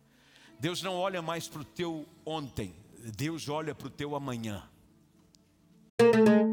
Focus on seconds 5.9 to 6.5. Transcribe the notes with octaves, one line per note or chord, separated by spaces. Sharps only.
A#3
A3
G#3